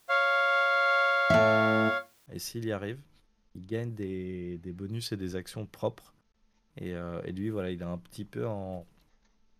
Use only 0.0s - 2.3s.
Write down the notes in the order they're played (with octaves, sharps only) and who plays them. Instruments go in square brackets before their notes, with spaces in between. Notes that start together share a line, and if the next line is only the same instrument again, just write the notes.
[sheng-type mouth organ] C#5 F5
[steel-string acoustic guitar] A2 E5